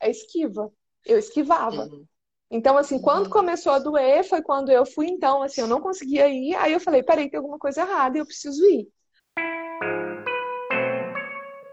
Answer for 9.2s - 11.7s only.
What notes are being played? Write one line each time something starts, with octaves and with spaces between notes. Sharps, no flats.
E4
G#2 F3 G#3
B4
B2 F#3 A3 C4 C5
C#5